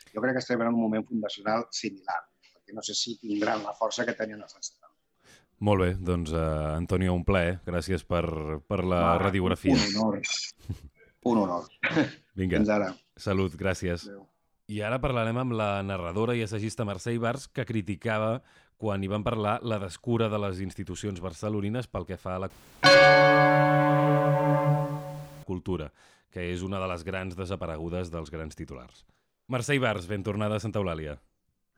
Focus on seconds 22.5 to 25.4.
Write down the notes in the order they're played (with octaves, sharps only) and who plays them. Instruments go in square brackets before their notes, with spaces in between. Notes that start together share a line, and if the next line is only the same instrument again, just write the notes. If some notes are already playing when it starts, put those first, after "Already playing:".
[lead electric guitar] D3 [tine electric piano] C#5 F#5